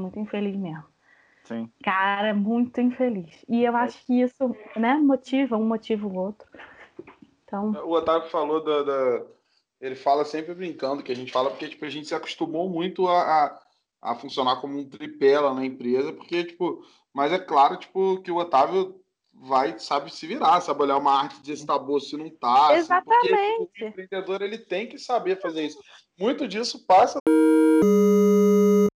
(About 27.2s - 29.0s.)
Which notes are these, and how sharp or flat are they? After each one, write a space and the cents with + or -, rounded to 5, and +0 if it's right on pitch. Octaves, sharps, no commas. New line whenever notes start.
D#4 +35 A#4 +0
G3 +10 G#4 +0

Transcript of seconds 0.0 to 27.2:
muito infeliz mesmo. Sim. Cara, é muito infeliz. E eu acho que isso, né, motiva um motiva o outro. Então... O Otávio falou da, da, Ele fala sempre brincando, que a gente fala porque tipo, a gente se acostumou muito a, a, a funcionar como um tripé lá na empresa, porque, tipo, mas é claro, tipo, que o Otávio vai, sabe se virar, sabe olhar uma arte de está boa se não tá. Exatamente. Assim, porque o empreendedor ele tem que saber fazer isso. Muito disso passa